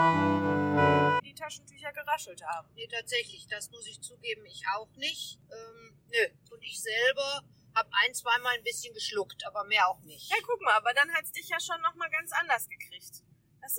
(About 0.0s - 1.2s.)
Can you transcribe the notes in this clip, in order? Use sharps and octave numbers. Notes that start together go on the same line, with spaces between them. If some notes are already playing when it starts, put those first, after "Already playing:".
Already playing: E3 B4
G2
D3
F#2 B4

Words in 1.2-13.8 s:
die Taschentücher geraschelt haben. Nee, tatsächlich, das muss ich zugeben, ich auch nicht. Ähm, nö. Und ich selber habe ein, zweimal ein bisschen geschluckt, aber mehr auch nicht. Ja, guck mal, aber dann hat's dich ja schon nochmal ganz anders gekriegt. Das